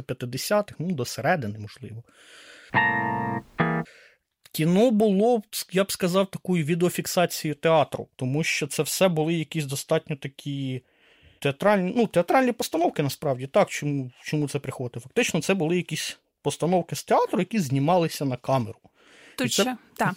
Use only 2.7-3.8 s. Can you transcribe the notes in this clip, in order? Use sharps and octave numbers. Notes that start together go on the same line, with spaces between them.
C2 A2 A#3 A5 A#5
E3 G3 A#3 G#4